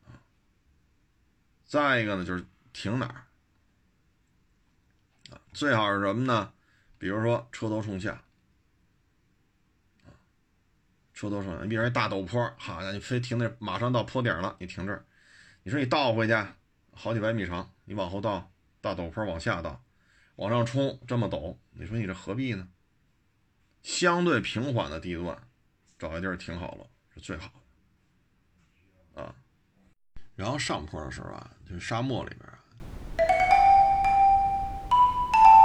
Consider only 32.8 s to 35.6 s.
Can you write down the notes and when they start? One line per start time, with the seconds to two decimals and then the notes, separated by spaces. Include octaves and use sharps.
33.19 E5
33.29 F#5
33.40 F#5
33.51 G5
34.05 G5
34.91 B5
35.34 A5
35.45 G5